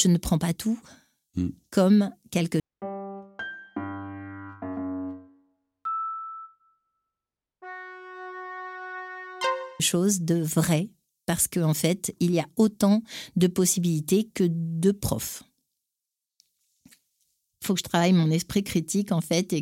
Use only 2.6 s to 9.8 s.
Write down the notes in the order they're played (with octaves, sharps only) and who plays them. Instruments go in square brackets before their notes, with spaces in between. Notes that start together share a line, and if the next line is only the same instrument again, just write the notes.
[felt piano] G3
G6
G2
F#2
F#2
[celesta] E6
[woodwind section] F#4
[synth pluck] C5 A#5 C6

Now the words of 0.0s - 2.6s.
je ne prends pas tout hmm. comme quelque